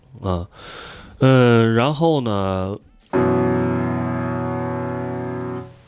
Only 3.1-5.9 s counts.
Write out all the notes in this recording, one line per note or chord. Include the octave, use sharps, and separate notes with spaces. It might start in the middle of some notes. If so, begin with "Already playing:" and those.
F#2 B2 E3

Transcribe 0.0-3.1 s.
啊，嗯，然后呢，